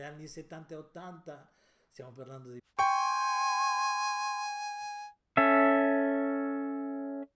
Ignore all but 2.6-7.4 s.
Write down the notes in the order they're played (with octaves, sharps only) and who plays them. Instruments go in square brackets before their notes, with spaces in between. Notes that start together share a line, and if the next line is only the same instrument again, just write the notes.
[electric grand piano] G5 C#6 [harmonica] G#5 [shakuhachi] C6
[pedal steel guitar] C#4 A4 E5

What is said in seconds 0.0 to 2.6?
anni 70 e 80 stiamo parlando di